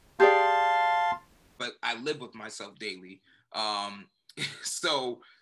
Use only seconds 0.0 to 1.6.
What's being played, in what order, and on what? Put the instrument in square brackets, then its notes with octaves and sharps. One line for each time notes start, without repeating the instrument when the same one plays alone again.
[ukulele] G4 G#4 D5 [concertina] F5 A5 C6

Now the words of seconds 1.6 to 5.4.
but I live with myself daily. Um, so